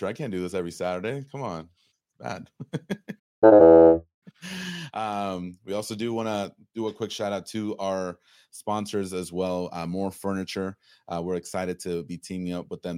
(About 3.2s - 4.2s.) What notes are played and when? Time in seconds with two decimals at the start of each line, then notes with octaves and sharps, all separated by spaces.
3.43 A2
3.51 G#2
3.60 E2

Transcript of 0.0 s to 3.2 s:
I can't do this every Saturday. Come on, bad.